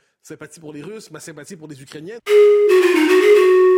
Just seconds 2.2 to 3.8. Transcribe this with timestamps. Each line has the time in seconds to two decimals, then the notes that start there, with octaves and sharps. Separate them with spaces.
2.28 G#4
2.68 F#4
2.82 F4
2.95 D#4
3.08 F#4
3.21 G#4
3.35 F#4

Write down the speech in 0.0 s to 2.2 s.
sympathie pour les Russes, ma sympathie pour les Ukrainiens.